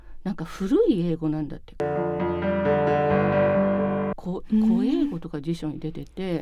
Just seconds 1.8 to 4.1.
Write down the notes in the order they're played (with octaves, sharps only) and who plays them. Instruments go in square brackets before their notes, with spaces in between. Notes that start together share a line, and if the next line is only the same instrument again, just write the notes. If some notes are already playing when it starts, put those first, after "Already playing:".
Already playing: [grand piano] F2 D3
F2
F2
G3
D3
D3
G1
G3
G1
D3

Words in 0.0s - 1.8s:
なんか古い英語なんだって。